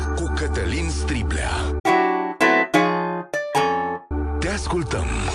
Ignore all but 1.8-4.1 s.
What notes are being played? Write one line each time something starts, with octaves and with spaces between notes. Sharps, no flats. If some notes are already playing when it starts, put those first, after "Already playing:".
F#3 D4 E4 F#4 G4
F#3 A3 B3 C4 E4
F3 D#4 F4 G#4 C#5
D5
F2 C#4 A4 G#5 A#5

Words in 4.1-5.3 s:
Te ascultăm.